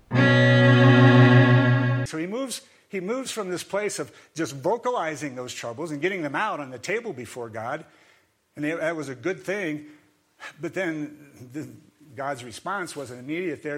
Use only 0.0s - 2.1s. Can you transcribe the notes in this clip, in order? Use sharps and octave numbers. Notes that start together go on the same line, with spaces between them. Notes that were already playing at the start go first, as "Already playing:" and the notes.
B2 C#4